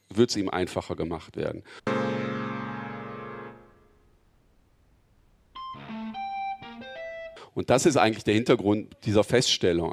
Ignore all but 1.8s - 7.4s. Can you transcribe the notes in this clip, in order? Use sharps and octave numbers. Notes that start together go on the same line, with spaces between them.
A#2 C#3 G#3 A4 C5
C6
C#2
A3
G5
A#3
C5
E5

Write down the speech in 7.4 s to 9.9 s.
Und das ist eigentlich der Hintergrund dieser Feststellung.